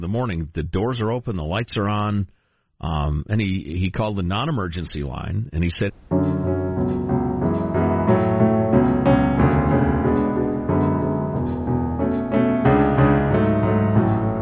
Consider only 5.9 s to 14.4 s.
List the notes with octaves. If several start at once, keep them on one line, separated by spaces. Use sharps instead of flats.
F#2 D3 F#3 C#4
F#2 D3 F#3 C#4
C#2 B2 F#3
C#2 B2 F#3
F#2 E3 G#3 B3
F#2 E3 G#3 B3
A2 F#3 A3
A2 F#3 A3
C#2 B2 F#3 C#4
C#2 B2 F#3 C#4
E1 D2 C#3
E1 D2 C#3
B2 G#3 B3 D4
B2 G#3 B3 D4
F#2 D3 G#3 B3
F#2 D3 G#3 B3
E1 E2 B2
E1 E2 B2
B2 A3 C#4
B2 A3 C#4
C#2 C#3 G#3 D4
C#2 C#3 G#3 D4
G#2 F#3 A3
G#2 F#3 A3
A1 A2 F#3 A3